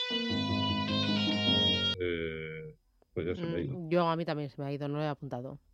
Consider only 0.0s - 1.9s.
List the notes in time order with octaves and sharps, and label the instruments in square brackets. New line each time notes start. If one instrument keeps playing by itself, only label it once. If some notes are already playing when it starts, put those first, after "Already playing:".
Already playing: [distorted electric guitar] B4
[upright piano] A#3
G#1
G#1
G#1
[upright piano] G#1 [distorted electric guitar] C5
[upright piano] G#2 [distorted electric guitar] B4
[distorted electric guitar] A#4
[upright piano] G#2 [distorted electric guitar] A#4
[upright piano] F#1
F#2